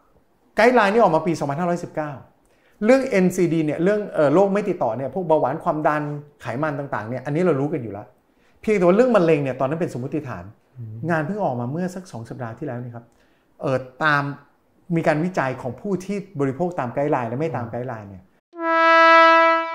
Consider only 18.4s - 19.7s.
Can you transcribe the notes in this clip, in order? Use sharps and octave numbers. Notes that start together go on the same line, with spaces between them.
E4